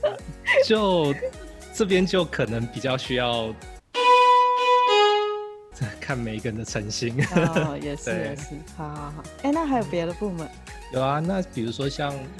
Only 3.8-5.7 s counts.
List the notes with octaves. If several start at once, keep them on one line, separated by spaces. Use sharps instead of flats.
B4
B4
G#4